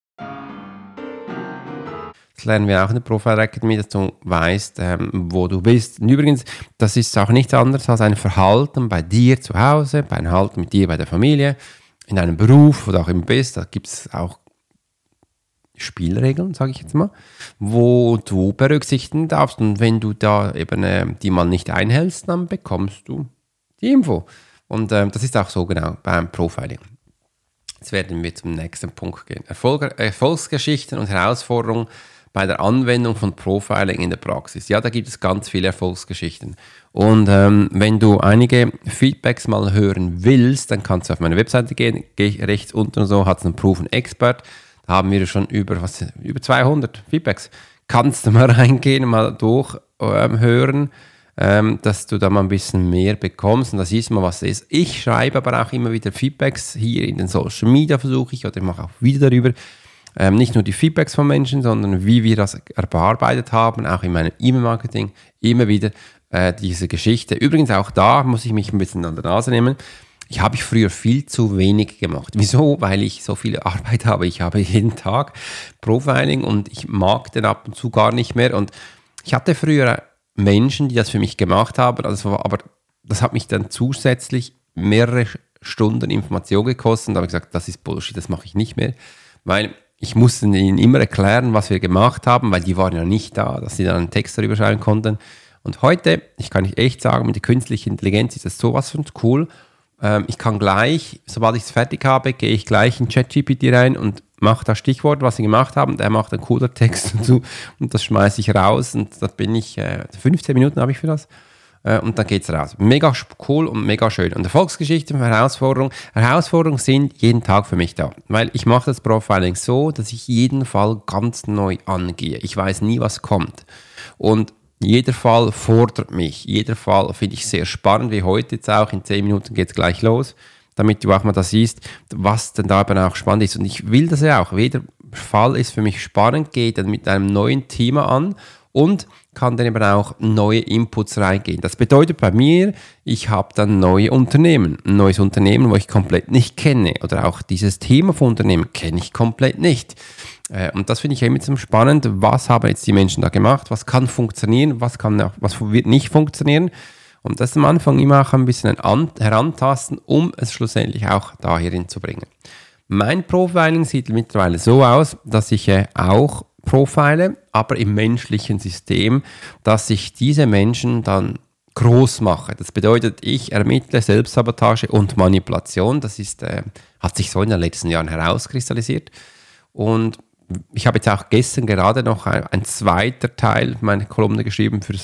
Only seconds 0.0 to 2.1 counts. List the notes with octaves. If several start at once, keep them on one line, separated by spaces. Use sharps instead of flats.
A1 C#3 G#3 F5
G2
C4 D4 A4 A#4
C3 D#3 F3 F#3
D3 E3 A#3 C4
E2 A3 E4 G#4 E6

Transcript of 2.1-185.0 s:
Das lernen wir auch in der Profile Academy, dass du weißt, ähm, wo du bist. Und übrigens, das ist auch nichts anderes als ein Verhalten bei dir zu Hause, bei einem Verhalten mit dir bei der Familie, in einem Beruf, du auch immer bist. Da gibt es auch Spielregeln, sage ich jetzt mal, wo du berücksichtigen darfst. Und wenn du da eben äh, die mal nicht einhältst, dann bekommst du die Info. Und äh, das ist auch so genau beim Profiling. Jetzt werden wir zum nächsten Punkt gehen. Erfolg, Erfolgsgeschichten und Herausforderungen bei der Anwendung von Profiling in der Praxis. Ja, da gibt es ganz viele Erfolgsgeschichten. Und ähm, wenn du einige Feedbacks mal hören willst, dann kannst du auf meine Webseite gehen. Geh rechts unten und so, hat es einen Proven Expert. Da haben wir schon über, was, über 200 Feedbacks. Kannst du mal reingehen, mal durchhören, ähm, ähm, dass du da mal ein bisschen mehr bekommst und da siehst du mal, was es ist. Ich schreibe aber auch immer wieder Feedbacks hier in den Social Media, versuche ich, oder ich mache auch wieder darüber ähm, nicht nur die Feedbacks von Menschen, sondern wie wir das erarbeitet haben, auch in meinem E-Mail-Marketing, immer wieder äh, diese Geschichte. Übrigens auch da muss ich mich ein bisschen an der Nase nehmen. Ich habe früher viel zu wenig gemacht. Wieso? Weil ich so viel Arbeit habe. Ich habe jeden Tag Profiling und ich mag den ab und zu gar nicht mehr. Und ich hatte früher Menschen, die das für mich gemacht haben, also, aber das hat mich dann zusätzlich mehrere Stunden Information gekostet und da habe ich gesagt, das ist Bullshit, das mache ich nicht mehr, weil ich musste ihnen immer erklären, was wir gemacht haben, weil die waren ja nicht da, dass sie dann einen Text darüber schreiben konnten. Und heute, ich kann nicht echt sagen, mit der künstlichen Intelligenz ist das sowas von cool. Ähm, ich kann gleich, sobald ich es fertig habe, gehe ich gleich in ChatGPT rein und mache das Stichwort, was sie gemacht haben. Der macht einen cooler Text dazu und das schmeiße ich raus. Und da bin ich, äh, 15 Minuten habe ich für das. Äh, und dann geht es raus. Mega cool und mega schön. Und Erfolgsgeschichten, Herausforderungen. Herausforderungen sind jeden Tag für mich da, weil ich mache das Profiling so, dass ich jeden Fall ganz neu angehe. Ich weiß nie, was kommt. Und jeder Fall fordert mich. Jeder Fall finde ich sehr spannend, wie heute jetzt auch. In 10 Minuten geht es gleich los, damit du auch mal das siehst, was denn da eben auch spannend ist. Und ich will das ja auch. Jeder Fall ist für mich spannend, geht dann mit einem neuen Thema an und kann dann eben auch neue Inputs reingehen. Das bedeutet bei mir, ich habe dann neue Unternehmen. Ein neues Unternehmen, wo ich komplett nicht kenne. Oder auch dieses Thema von Unternehmen kenne ich komplett nicht. Äh, und das finde ich immer zum spannend. Was haben jetzt die Menschen da gemacht? Was kann funktionieren? Was, kann, was wird nicht funktionieren? Und das am Anfang immer auch ein bisschen herantasten, um es schlussendlich auch da hierin zu bringen. Mein Profiling sieht mittlerweile so aus, dass ich äh, auch profile, aber im menschlichen System, dass ich diese Menschen dann groß mache. Das bedeutet, ich ermittle Selbstsabotage und Manipulation. Das ist, äh, hat sich so in den letzten Jahren herauskristallisiert. Und ich habe jetzt auch gestern gerade noch ein, ein zweiter Teil meiner Kolumne geschrieben für